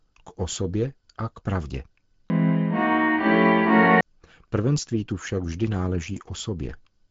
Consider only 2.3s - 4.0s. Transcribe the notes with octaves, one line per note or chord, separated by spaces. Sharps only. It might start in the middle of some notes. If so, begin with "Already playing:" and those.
Already playing: E3 G#3 C4
A#3 D#4 F#4
F3 A3 C#4 E4 G4
F3 A3 C#4 F#4 A#4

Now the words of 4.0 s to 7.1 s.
Prvenství tu však vždy náleží osobě.